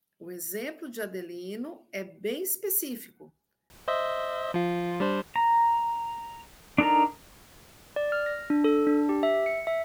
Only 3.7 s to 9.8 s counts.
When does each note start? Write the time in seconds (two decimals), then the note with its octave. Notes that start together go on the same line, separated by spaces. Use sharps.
3.88 C5 D#5 E5
4.54 F3 F4
5.00 G3 D4 C5
5.36 A#5
6.78 D4 D#4 A4 A#4 A#5
7.96 D5
8.12 F6
8.26 A#6
8.50 D4
8.64 A4
8.87 D4
9.09 G4
9.23 E5
9.46 C#7
9.67 E5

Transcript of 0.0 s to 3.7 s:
o exemplo de Adelino é bem específico,